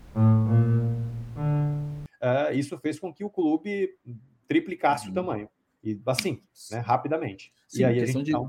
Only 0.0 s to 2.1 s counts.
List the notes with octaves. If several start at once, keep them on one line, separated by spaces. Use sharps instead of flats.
A2
A#2
D3